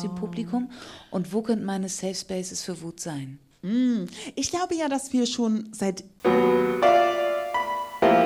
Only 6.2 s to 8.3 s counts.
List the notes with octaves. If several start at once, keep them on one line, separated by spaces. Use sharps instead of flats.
D#2 F#3 B3
F4 D5 E5 F5
B5
F3 A#3 E4 F4 G4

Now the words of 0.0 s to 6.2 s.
dem Publikum. Und wo könnten meine Safe Spaces für Wut sein? Mm. Ich glaube ja, dass wir schon seit